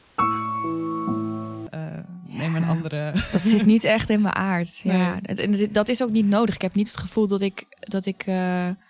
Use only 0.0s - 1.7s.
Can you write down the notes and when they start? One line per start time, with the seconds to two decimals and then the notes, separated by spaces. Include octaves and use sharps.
0.18 A2 C#6 E6
0.64 E3
1.07 A2